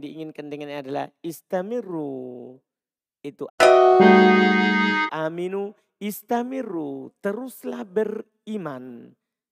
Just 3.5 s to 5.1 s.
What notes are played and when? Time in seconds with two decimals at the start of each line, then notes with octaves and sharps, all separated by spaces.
3.60 B3 F#4 G4 D#5 E5
4.00 G3 A3 D#4 G#4 G6